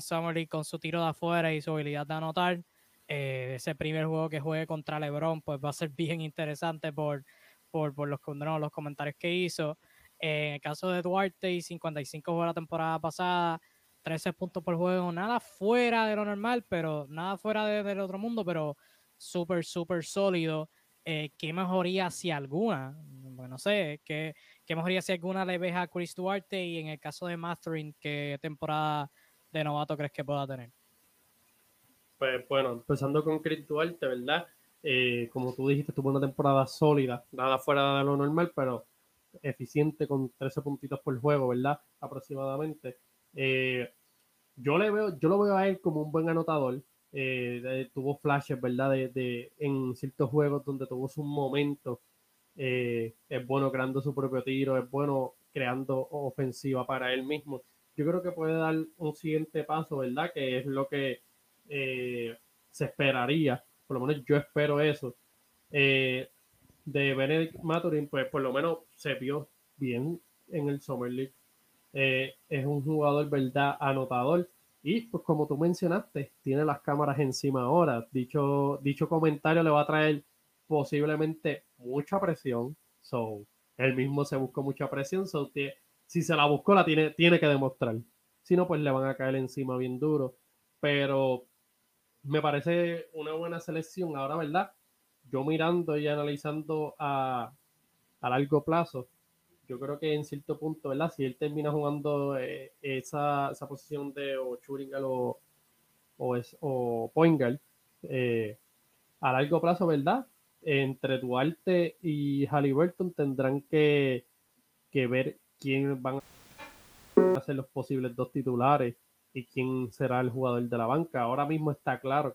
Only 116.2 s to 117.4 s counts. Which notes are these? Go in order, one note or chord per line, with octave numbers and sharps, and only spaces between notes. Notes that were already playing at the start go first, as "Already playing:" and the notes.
F#3